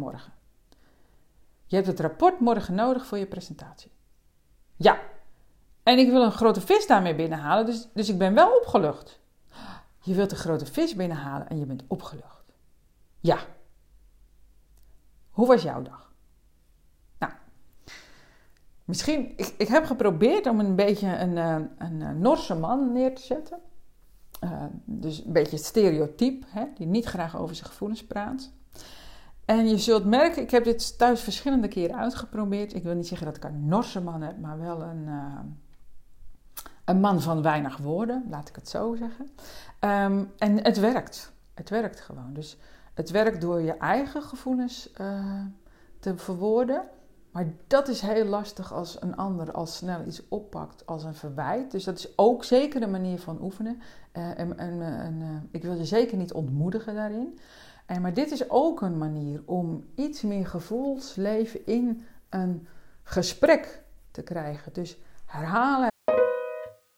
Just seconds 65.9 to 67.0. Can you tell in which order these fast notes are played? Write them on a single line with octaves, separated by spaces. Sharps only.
D#5 C5 B4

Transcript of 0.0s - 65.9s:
morgen. Je hebt het rapport morgen nodig voor je presentatie. Ja, en ik wil een grote vis daarmee binnenhalen, dus, dus ik ben wel opgelucht. Je wilt een grote vis binnenhalen en je bent opgelucht. Ja. Hoe was jouw dag? Nou, misschien, ik, ik heb geprobeerd om een beetje een, een, een Norse man neer te zetten. Uh, dus een beetje het stereotype, hè, die niet graag over zijn gevoelens praat. En je zult merken, ik heb dit thuis verschillende keren uitgeprobeerd. Ik wil niet zeggen dat ik een Norse man heb, maar wel een, uh, een man van weinig woorden, laat ik het zo zeggen. Um, en het werkt. Het werkt gewoon. Dus het werkt door je eigen gevoelens uh, te verwoorden. Maar dat is heel lastig als een ander al snel iets oppakt als een verwijt. Dus dat is ook zeker een manier van oefenen. Uh, en, en, en uh, ik wil je zeker niet ontmoedigen daarin. Uh, maar dit is ook een manier om iets meer gevoelsleven in een gesprek te krijgen. Dus herhalen,